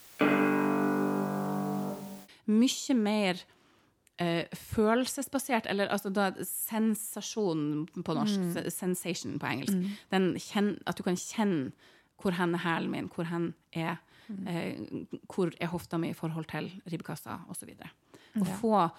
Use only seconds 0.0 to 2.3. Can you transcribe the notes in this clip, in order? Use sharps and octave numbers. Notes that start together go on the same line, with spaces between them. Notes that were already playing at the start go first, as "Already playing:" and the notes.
G2 D3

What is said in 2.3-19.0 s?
mye mer eh, følelsesbasert, eller altså da sensasjon på norsk, mm. sensation på engelsk. Den kjen, at du kan kjenne hvor hen er hælen min, hvor hen er eh, hvor er hofta mi i forhold til ribbekassa osv. Å få